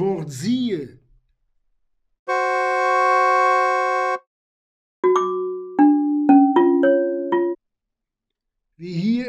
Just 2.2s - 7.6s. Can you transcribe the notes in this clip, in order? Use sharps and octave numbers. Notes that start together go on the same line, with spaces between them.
F#4 C5 C#6
F#4
D6
D4
C#4
F4
C#5
F4